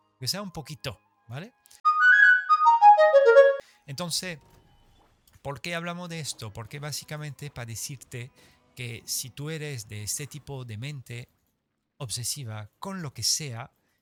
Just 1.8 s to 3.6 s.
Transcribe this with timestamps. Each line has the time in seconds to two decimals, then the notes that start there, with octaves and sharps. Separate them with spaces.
1.85 D#6
2.00 F#6
2.12 G#6
2.22 F#6
2.49 D#6
2.65 A#5
2.81 G#5
2.97 D#5
3.12 C#5
3.24 A#4
3.34 C#5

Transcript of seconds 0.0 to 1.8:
que sea un poquito, ¿vale?